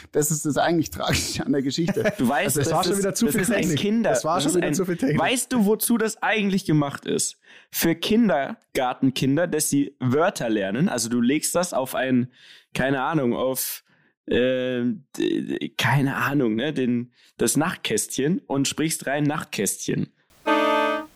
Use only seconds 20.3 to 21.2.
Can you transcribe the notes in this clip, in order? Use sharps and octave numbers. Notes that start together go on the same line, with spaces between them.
A3 D4 D#4